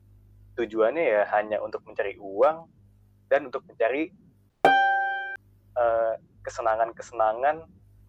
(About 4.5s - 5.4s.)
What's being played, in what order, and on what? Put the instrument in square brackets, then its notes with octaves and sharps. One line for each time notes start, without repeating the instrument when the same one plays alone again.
[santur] G5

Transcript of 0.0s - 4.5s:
Tujuannya ya hanya untuk mencari uang dan untuk mencari